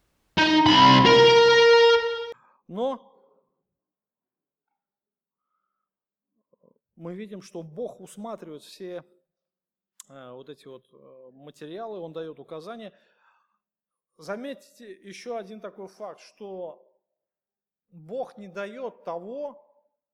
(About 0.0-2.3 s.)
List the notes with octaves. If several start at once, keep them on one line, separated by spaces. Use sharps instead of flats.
D#4
C2 B5
A#4